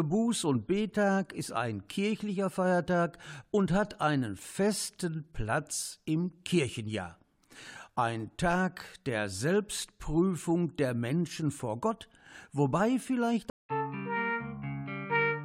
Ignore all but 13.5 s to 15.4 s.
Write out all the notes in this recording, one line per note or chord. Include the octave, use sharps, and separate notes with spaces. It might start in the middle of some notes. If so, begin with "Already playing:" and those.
C#3 A4
G3
A#4
A#3
C#2
C#3
G3
D3 A#4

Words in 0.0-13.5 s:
Buß- und Betag ist ein kirchlicher Feiertag und hat einen festen Platz im Kirchenjahr. Ein Tag der Selbstprüfung der Menschen vor Gott, wobei vielleicht